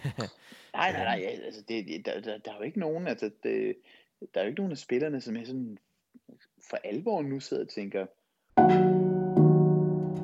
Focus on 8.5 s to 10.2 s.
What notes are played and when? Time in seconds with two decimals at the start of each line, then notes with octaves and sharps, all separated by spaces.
8.57 D#2 D#3 F#3 F#5
9.36 D#2 D#3 F#3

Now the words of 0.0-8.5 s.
nej, nej, nej. Altså, det, der, der, der er jo ikke nogen, altså, det, der er jo ikke nogen af spillerne, som er sådan for alvor nu sidder og tænker,